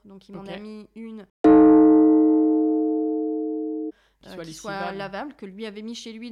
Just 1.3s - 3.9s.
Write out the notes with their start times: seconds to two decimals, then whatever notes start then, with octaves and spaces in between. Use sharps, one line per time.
1.44 D#4 A4 F5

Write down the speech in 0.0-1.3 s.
Donc il m'en a mis une